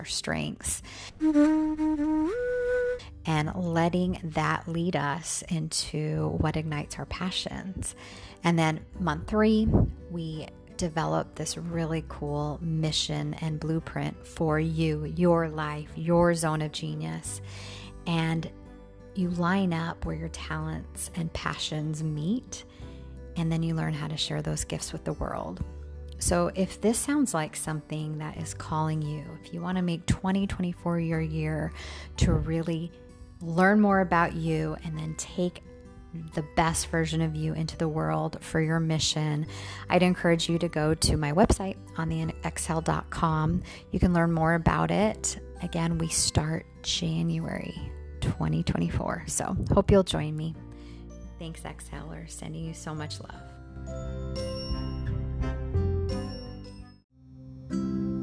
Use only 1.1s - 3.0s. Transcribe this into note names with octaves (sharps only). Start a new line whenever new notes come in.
D#4
D4
D#4
D#4
D4
D#4
B4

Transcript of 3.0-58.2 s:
and letting that lead us into what ignites our passions. And then month three, we develop this really cool mission and blueprint for you, your life, your zone of genius. And you line up where your talents and passions meet, and then you learn how to share those gifts with the world. So, if this sounds like something that is calling you, if you want to make 2024 your year to really learn more about you, and then take the best version of you into the world for your mission, I'd encourage you to go to my website on the exhale.com. You can learn more about it. Again, we start January 2024. So, hope you'll join me. Thanks, Exhaler. Sending you so much love.